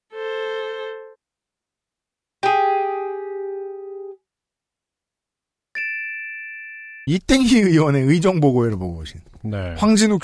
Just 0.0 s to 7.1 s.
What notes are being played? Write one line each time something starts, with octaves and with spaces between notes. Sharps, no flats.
A4 C5
G4 G#4
A6 D7 E7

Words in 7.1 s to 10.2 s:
이땡희 의원의 의정 보고회를 보고 오신 네. 황진욱